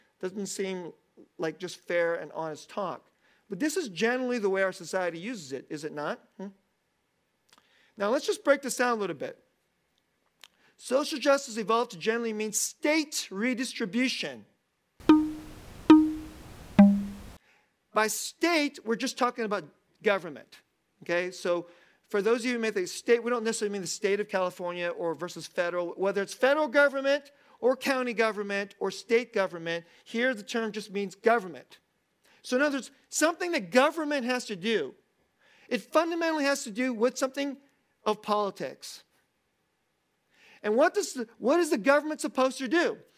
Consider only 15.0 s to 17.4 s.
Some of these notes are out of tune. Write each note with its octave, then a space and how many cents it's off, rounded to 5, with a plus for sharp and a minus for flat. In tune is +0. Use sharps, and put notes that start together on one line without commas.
D#4 -20
D#4 -5
G3 +40